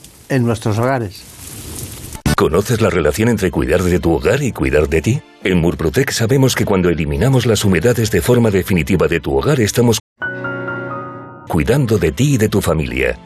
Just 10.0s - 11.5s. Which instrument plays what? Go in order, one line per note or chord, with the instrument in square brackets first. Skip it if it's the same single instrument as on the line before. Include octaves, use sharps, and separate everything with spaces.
[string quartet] B2 F#3 C#4 [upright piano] F#6
[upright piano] F6
F6
D#6